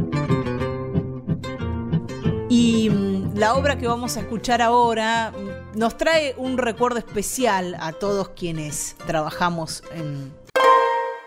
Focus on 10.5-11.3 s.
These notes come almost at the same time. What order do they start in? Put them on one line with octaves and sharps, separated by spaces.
C5 C6 A#4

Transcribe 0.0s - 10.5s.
Y mm, la obra que vamos a escuchar ahora mm, nos trae un recuerdo especial a todos quienes trabajamos en